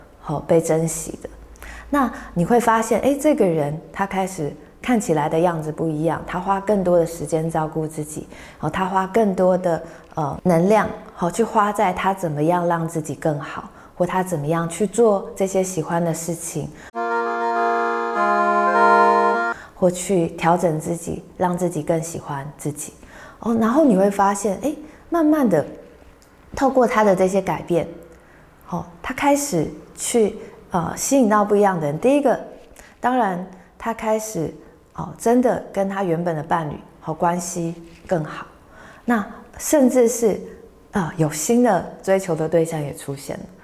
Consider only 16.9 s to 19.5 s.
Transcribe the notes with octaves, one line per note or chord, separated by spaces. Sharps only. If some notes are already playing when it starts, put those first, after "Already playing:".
A#3 F4
A#4
G#4
A#4
G#4
G#3 F4
C5
A#4
A#3 F4